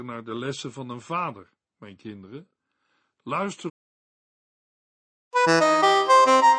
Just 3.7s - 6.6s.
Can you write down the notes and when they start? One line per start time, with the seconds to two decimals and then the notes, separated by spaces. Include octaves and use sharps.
5.35 B4
5.47 E3
5.61 D#4
5.83 G4
6.09 C5
6.27 C4
6.42 A#5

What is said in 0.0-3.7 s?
naar de lessen van een vader, mijn kinderen. Luister